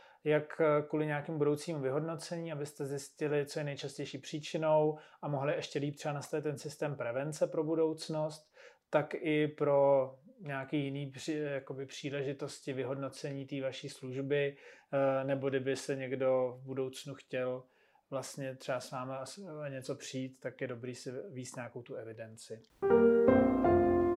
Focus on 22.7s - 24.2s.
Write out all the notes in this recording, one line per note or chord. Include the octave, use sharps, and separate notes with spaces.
G4
G3 A#3 A#4
A#1 C4 C5
F1 F4 F5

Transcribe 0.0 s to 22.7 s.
jak eh, kvůli nějakým budoucímu vyhodnocení, abyste zjistili, co je nejčastější příčinou a mohli ještě líp třeba nastavit ten systém prevence pro budoucnost, tak i pro nějaký jiný jakoby, příležitosti vyhodnocení té vaší služby, eh, nebo kdyby se někdo v budoucnu chtěl vlastně třeba s vámi něco přijít, tak je dobrý si víc nějakou tu evidenci.